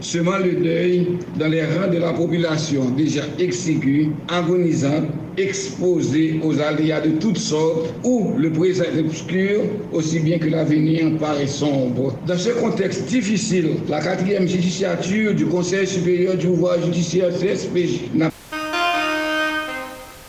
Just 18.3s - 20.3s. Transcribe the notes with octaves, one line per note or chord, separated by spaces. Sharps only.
D#4
F4
D#4
C4